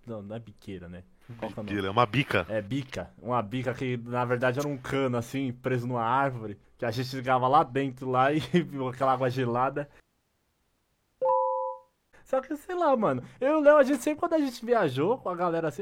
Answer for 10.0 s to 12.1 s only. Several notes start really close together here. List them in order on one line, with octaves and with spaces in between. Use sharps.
C5 A5 B5